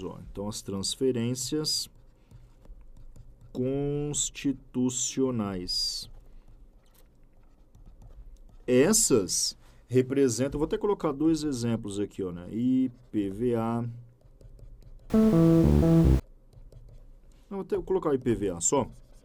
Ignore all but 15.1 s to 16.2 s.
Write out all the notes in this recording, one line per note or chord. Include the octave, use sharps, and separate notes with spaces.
A3
E3
D2
E3
C2